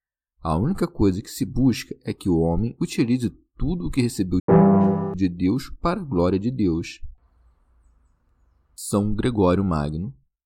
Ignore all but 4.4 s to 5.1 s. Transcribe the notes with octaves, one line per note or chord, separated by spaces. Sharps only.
G2 E3 G3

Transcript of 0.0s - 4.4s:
A única coisa que se busca é que o homem utilize tudo o que recebeu